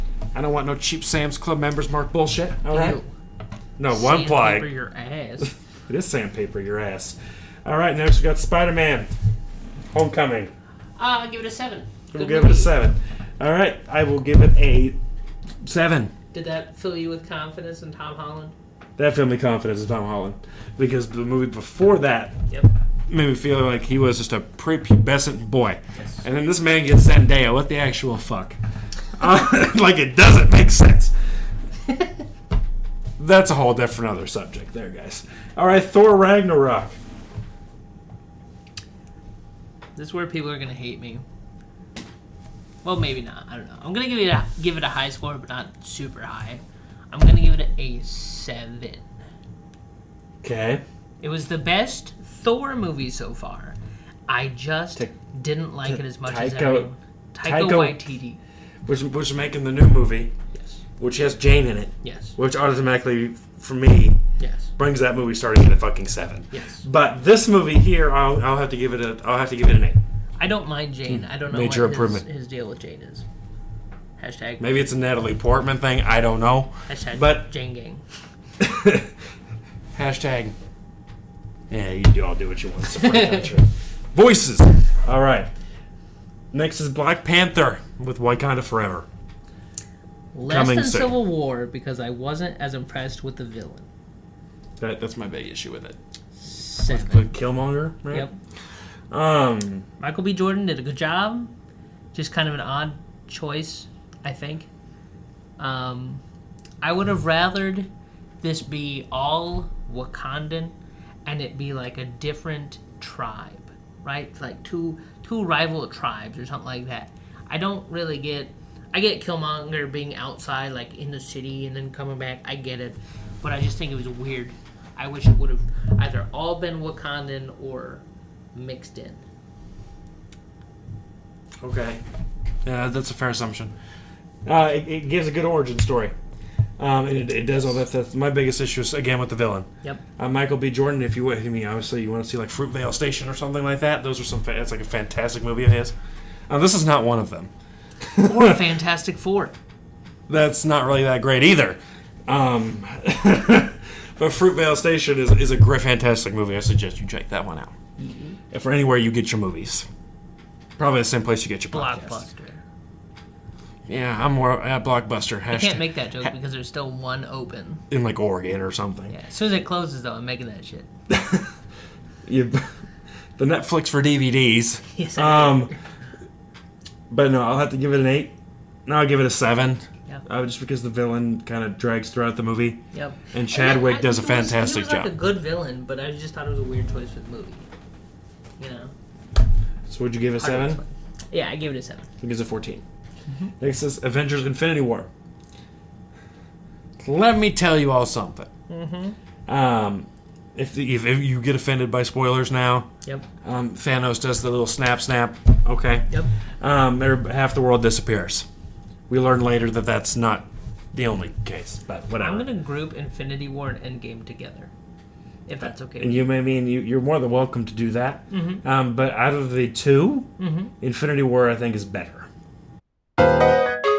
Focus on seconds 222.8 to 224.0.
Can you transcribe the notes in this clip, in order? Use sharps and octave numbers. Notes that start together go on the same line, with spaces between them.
D#1 B4 C5 F5
B4 D#5 F#5
G#6
G#4 C#5 D#6